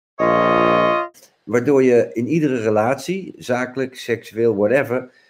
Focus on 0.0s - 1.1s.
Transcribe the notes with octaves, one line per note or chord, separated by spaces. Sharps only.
A#1 F4 C#5 D#5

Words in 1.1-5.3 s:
Waardoor je in iedere relatie, zakelijk, seksueel, whatever,